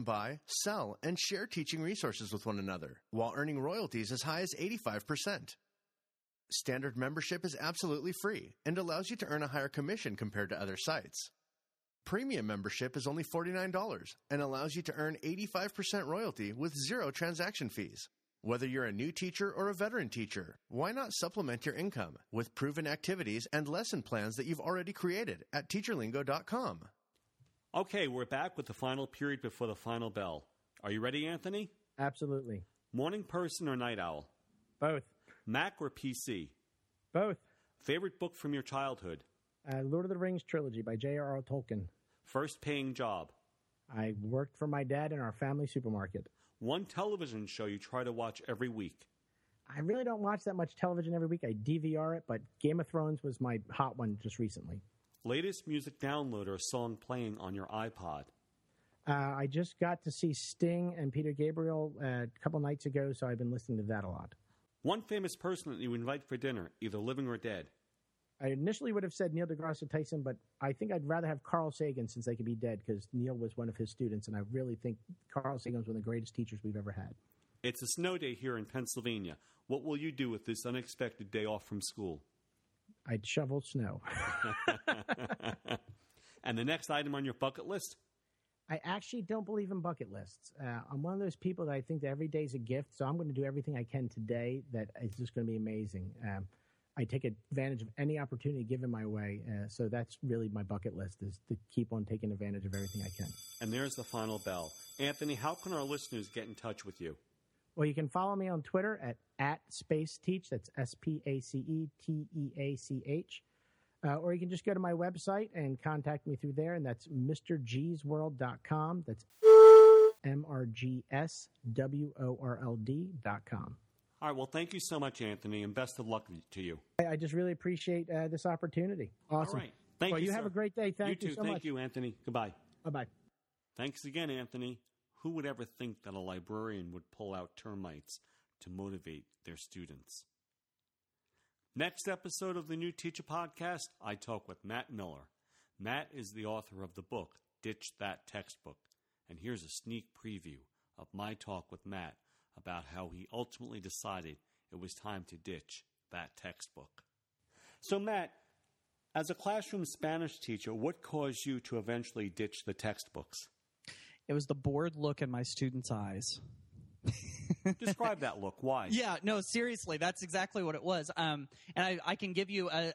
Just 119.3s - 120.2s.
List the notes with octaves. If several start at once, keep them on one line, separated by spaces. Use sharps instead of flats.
A4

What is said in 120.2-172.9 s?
M R G S W O R L D.com. All right. Well, thank you so much, Anthony, and best of luck to you. I just really appreciate uh, this opportunity. Awesome. All right. Thank well, you. you sir. have a great day. Thank you, so much. you too. so thank much. you, Anthony. Goodbye. Bye bye. Thanks again, Anthony. Who would ever think that a librarian would pull out termites to motivate their students? Next episode of the New Teacher Podcast, I talk with Matt Miller. Matt is the author of the book, Ditch That Textbook. And here's a sneak preview of my talk with Matt about how he ultimately decided it was time to ditch that textbook. So, Matt, as a classroom Spanish teacher, what caused you to eventually ditch the textbooks? It was the bored look in my students' eyes. Describe that look. Why? Yeah, no, seriously, that's exactly what it was. Um, and I, I can give you a,